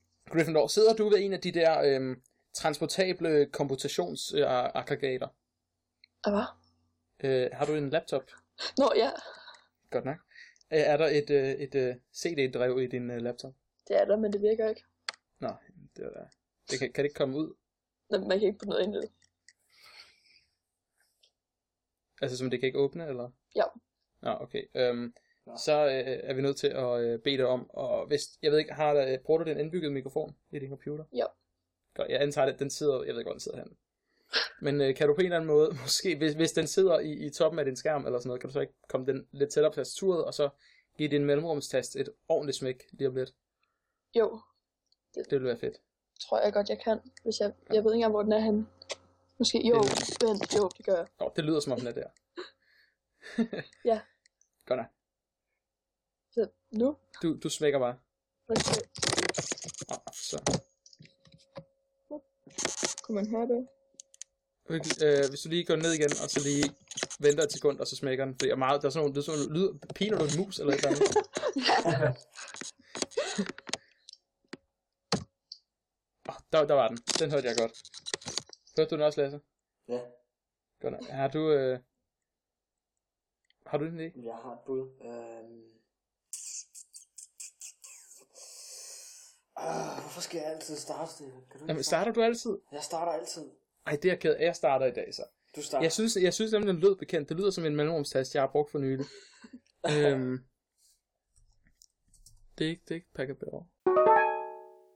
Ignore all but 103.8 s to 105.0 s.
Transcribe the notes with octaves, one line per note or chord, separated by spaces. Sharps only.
F#4
D#5
A4
G#5